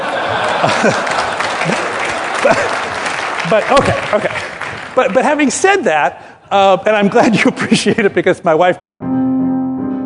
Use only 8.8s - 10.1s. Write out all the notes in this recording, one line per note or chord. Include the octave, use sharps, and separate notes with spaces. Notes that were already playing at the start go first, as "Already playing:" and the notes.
F2 C3 F3 C4
F2 C3 F3 C4
G2 F3 G#3 C4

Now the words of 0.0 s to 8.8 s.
but, but, okay, okay. But, but having said that, uh, and I'm glad you appreciate it because my wife